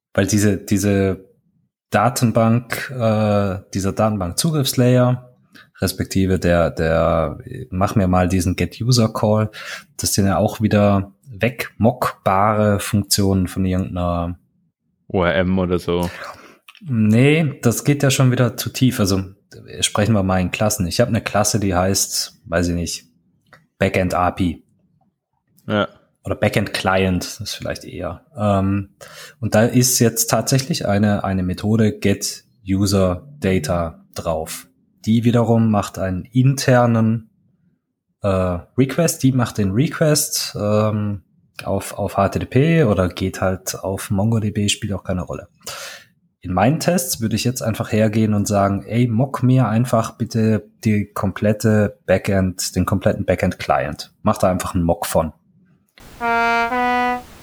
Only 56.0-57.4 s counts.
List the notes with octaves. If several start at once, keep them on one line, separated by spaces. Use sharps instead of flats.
A#3
B3